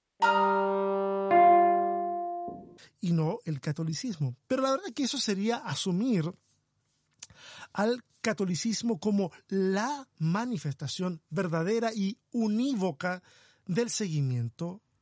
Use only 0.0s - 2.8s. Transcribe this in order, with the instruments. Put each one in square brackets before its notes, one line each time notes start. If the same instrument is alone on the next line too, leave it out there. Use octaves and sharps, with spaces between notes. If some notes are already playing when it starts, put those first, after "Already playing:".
[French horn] G3 [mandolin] A#5 D#6 F6
[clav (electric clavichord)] F4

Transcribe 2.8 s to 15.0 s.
y no el catolicismo. Pero la verdad es que eso sería asumir al catolicismo como la manifestación verdadera y unívoca del seguimiento